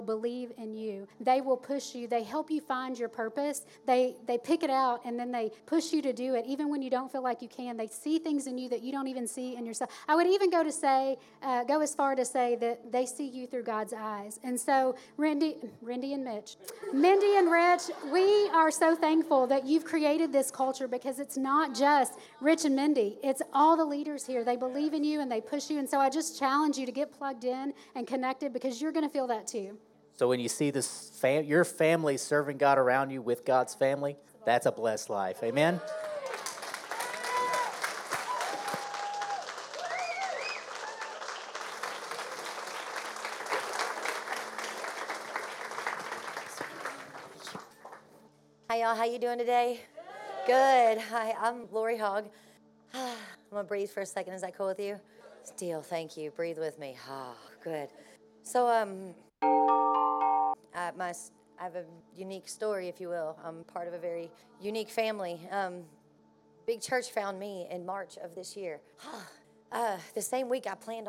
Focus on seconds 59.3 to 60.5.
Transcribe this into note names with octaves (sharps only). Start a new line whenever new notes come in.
D4 A4 C5 G5 A#5
A#5 D6
A5 C6
G5 A#5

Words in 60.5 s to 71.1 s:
I, my, I have a unique story, if you will. I'm part of a very unique family. Um, Big Church found me in March of this year. uh, the same week I planned